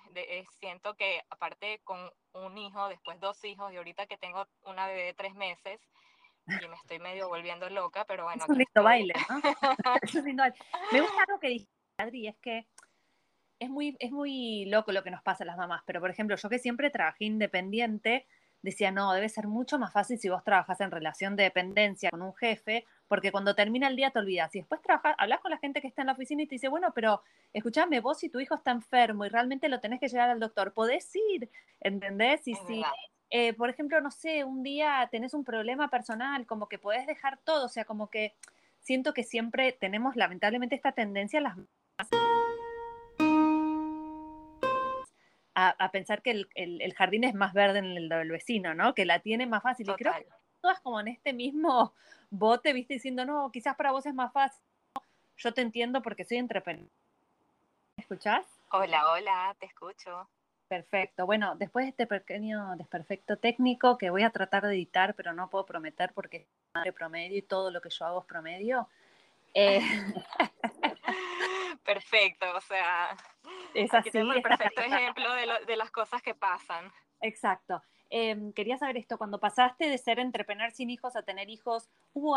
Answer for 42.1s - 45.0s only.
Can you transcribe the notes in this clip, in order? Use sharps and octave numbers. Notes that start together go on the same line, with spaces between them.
A#4
D#4
C5